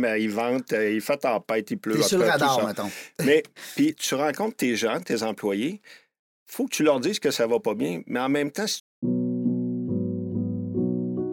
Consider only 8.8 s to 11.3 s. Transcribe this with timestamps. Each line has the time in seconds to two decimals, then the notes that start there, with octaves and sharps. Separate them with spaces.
9.02 B2 F#3 B3
9.45 B2 F#3 B3
9.88 G#2 F#3 B3
10.31 G#2 F#3 B3
10.74 B2 F#3 B3 D#4 F#4
11.17 D#4 F#4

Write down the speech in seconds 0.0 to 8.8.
euh, il vente, il fait tempête, il pleut. En sur le radar, mettons. Mais puis tu rencontres tes gens, tes employés. faut que tu leur dises que ça va pas bien, mais en même temps, si